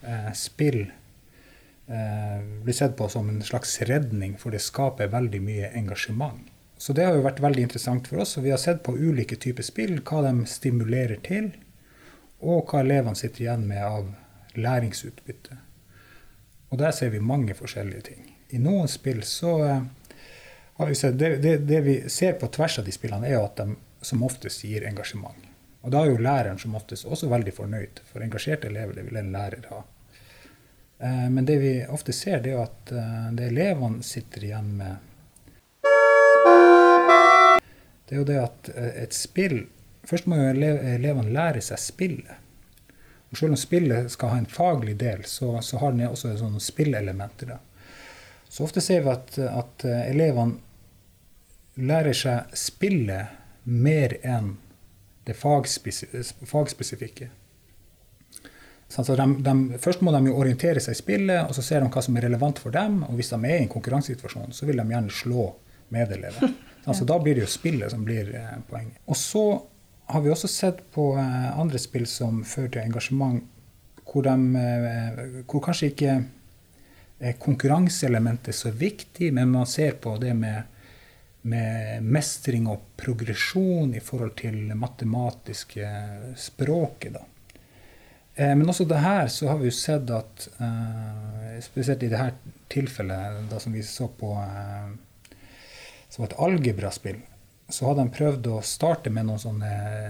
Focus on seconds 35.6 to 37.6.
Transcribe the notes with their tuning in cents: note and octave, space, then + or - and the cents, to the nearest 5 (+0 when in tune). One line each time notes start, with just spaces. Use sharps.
A#4 -35 C#5 +40
F4 +0 B4 +0 G5 +0
F#4 +0 E5 +25 D6 +0